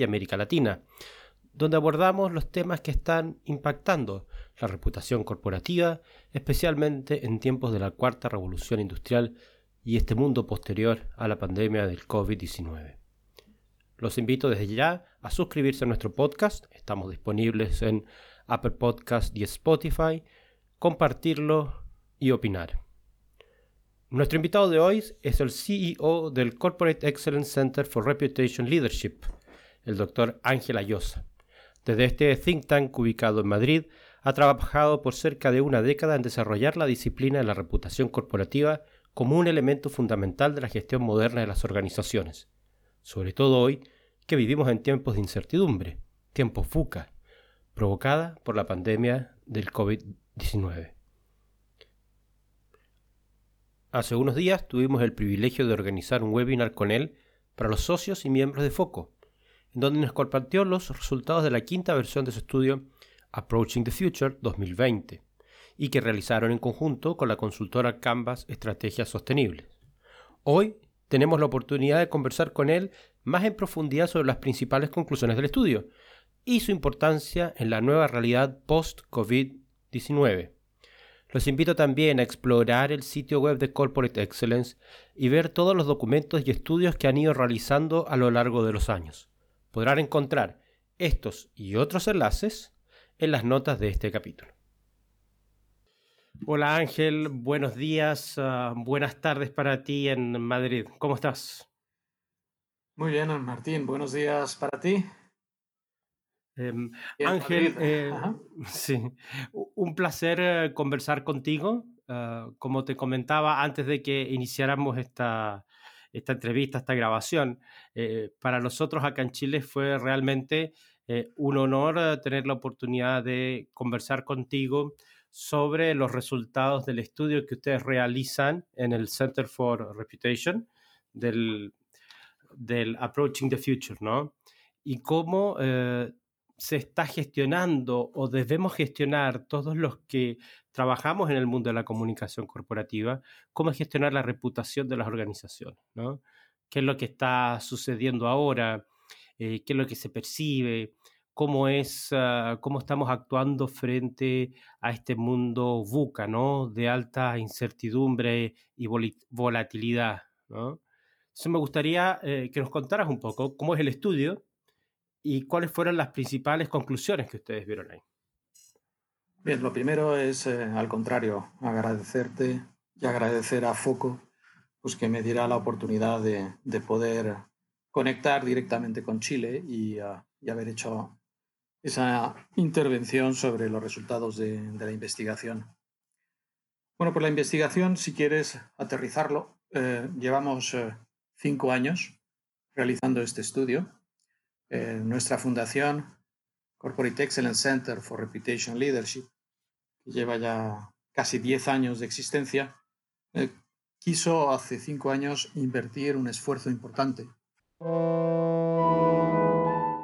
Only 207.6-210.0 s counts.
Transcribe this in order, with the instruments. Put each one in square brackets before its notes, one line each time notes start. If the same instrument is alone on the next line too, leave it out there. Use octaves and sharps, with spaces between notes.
[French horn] E3 [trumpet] C5
[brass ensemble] D#2 G#2 B4 [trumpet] B5
[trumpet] G#3
A5